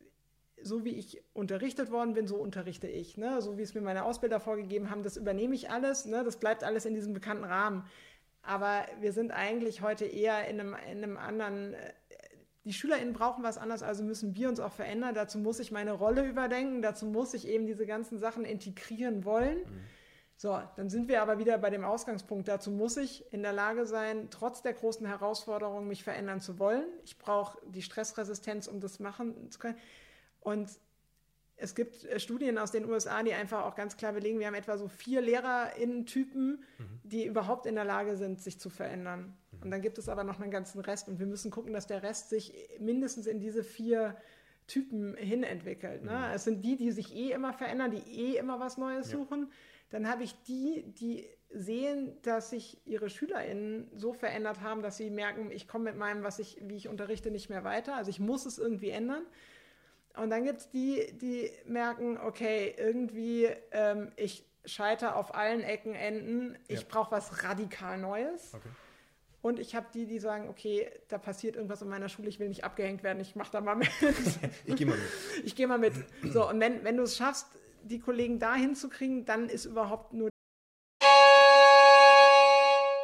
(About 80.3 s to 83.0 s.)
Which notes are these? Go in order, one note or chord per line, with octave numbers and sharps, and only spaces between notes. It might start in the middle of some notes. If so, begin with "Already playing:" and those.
C#5 G#5